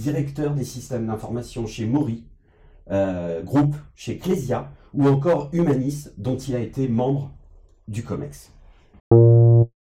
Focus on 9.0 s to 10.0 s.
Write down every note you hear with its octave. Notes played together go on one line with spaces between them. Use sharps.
A#2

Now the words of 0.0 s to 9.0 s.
directeur des systèmes d'information chez Mori, euh, groupe chez Clésia ou encore Humanis dont il a été membre du COMEX.